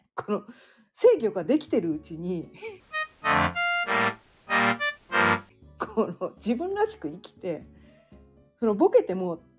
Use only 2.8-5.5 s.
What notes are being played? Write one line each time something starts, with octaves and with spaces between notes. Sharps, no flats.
D#5
F2 D3 A3 D#5
F5
A2 G3 A#3
A#2 G3 A#3 D#5
D5
G2 F3 A#3 C5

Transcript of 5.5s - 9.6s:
この自分らしく生きてそのボケても